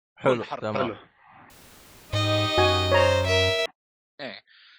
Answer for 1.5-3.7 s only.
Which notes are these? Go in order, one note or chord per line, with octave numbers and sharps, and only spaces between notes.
G#2 D#4 G4 D#5
F#2 F#4 G#5
C5 C#5 A#5
A#4 E5